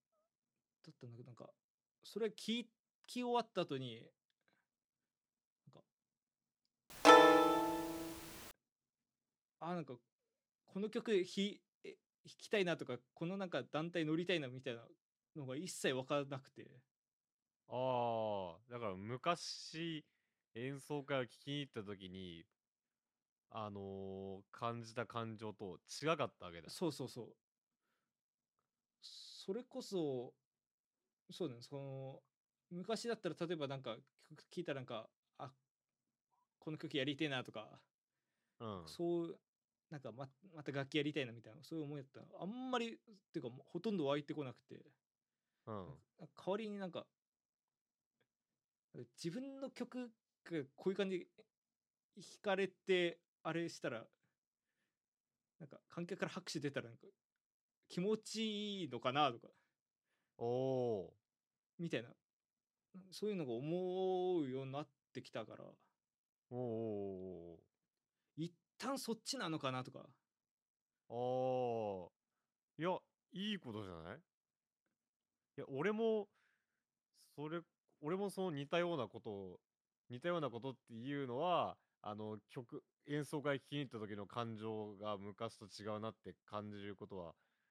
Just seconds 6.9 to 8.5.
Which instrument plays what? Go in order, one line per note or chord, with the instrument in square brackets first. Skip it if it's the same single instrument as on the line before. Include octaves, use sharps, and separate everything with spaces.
[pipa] D#3 E3 A4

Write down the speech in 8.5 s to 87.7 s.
あなんかこの曲ひえ弾きたいなとかこのなんか団体乗りたいなみたいなのが一切分からなくてああ。だから昔、演奏会を聞きに行った時に、あのー感じた感情と違かったわけだ。そうそうそうそれこそそうなんですその昔だったら例えばなんか曲聴いたらなんかあこの曲やりてえなとかうん。そうなんかままた楽器やりたいなみたいなそういう思いだったらあんまりっていうかほとんど湧いてこなくて。うん。代わりになんか自分の曲がこういう感じで弾かれてあれしたらなんか観客から拍手出たらなんか気持ちいいのかなとか。おおみたいな。そういうのが思うようになってきたから。ー。おーお一旦そっちなのかなとか。ああ。いや、いいことじゃない？いや、俺も、それ、俺もその似たようなことを、似たようなことっていうのは、あの、曲、演奏会聴きに行った時の感情が昔と違うなって感じることは